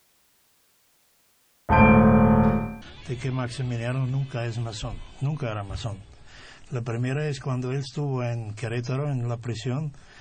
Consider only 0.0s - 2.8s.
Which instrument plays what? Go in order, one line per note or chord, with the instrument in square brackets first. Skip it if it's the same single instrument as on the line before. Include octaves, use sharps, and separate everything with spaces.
[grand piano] D#1 G#2 A3 G6 D7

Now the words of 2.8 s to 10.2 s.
de que Maximiliano nunca es masón, nunca era masón. La primera es cuando él estuvo en Querétaro, en la prisión,